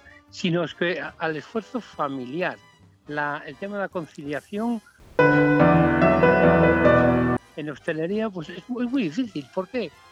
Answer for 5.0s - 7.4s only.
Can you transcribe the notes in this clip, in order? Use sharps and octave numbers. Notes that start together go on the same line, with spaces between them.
D3 B4
E2 D5
F#3 E5
B4
E2 D5
B4
B2 D5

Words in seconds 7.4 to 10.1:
en hostelería pues es muy, muy difícil. ¿Por qué?